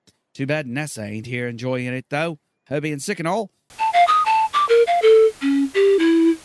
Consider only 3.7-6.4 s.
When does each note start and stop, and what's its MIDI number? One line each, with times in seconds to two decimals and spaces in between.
3.79 3.90 81
3.93 4.06 77
4.08 4.23 87
4.26 4.45 81
4.53 4.67 86
4.69 4.83 70
4.87 5.02 77
5.02 5.26 69
5.42 5.64 61
5.74 5.99 67
5.99 6.29 64